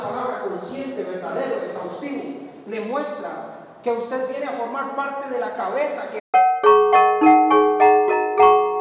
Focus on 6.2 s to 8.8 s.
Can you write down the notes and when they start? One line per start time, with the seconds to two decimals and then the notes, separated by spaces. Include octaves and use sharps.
6.34 A#4 C#5 F#5
6.63 G#4 C#5 A#5 C#6
6.93 A#4 D#5 F#5 C#6
7.21 D#4 A#4 F#5
7.50 G#4 C#5 G#5 C#6
7.80 G#4 D#5 F#5 A#5
8.08 F#4 A#4 D#5 A#5
8.38 G#4 F#5 A#5 C#6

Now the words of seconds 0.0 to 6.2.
palabra consciente, verdadero, exhaustivo, le muestra que usted viene a formar parte de la cabeza que